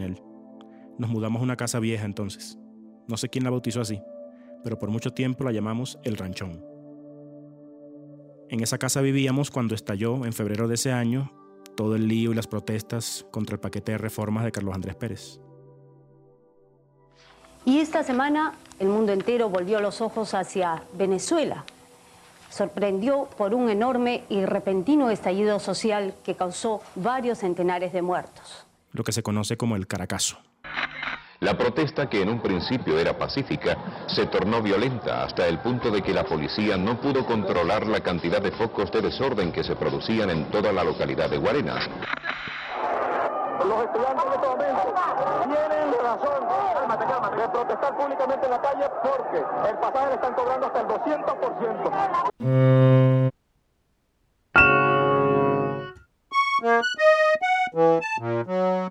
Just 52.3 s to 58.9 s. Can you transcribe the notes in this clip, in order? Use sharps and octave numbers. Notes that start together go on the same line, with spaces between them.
C3
G#1 C#3 F#4 F6 E7
C#6
A#3
F#6
D#5
F#5
E3
A5
A#2
F#3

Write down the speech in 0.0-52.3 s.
él. Nos mudamos a una casa vieja entonces. No sé quién la bautizó así, pero por mucho tiempo la llamamos El Ranchón. En esa casa vivíamos cuando estalló, en febrero de ese año, todo el lío y las protestas contra el paquete de reformas de Carlos Andrés Pérez. Y esta semana el mundo entero volvió los ojos hacia Venezuela. Sorprendió por un enorme y repentino estallido social que causó varios centenares de muertos. Lo que se conoce como el Caracazo. La protesta, que en un principio era pacífica, se tornó violenta hasta el punto de que la policía no pudo controlar la cantidad de focos de desorden que se producían en toda la localidad de Guarenas. Los estudiantes en este momento tienen razón cálmate, cálmate, de protestar públicamente en la calle porque el pasaje le están cobrando hasta el 200%